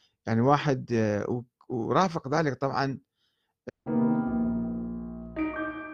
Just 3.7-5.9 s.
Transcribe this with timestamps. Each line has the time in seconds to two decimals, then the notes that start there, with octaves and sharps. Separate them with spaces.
3.86 C3 D#3 A#3 B3
4.26 A#1
5.36 D#4 D7
5.53 D6 G6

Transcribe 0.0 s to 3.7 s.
يعني واحد آه، ورافق ذلك طبعا